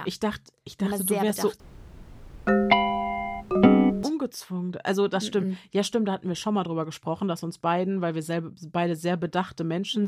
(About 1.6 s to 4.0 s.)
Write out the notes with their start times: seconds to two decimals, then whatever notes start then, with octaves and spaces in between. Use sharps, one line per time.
2.47 G#3 G4 C5
2.71 F5 G5 B5
3.51 G3 F#4
3.63 G3 B3 C4 D4 G#4